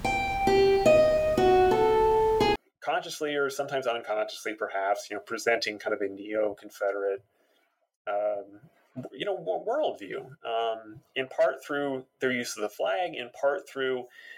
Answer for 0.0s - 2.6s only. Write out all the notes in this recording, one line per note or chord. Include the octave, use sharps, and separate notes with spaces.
G5
G4
D#5
F#4
A4
G#4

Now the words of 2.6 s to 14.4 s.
consciously or sometimes unconsciously, perhaps, you know, presenting kind of a neo Confederate. Um, you know worldview um, in part through their use of the flag in part through